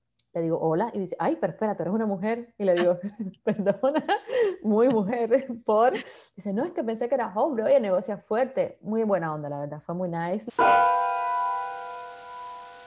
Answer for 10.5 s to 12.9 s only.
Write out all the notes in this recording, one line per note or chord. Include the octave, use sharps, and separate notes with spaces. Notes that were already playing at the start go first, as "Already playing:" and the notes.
B4 F5 G5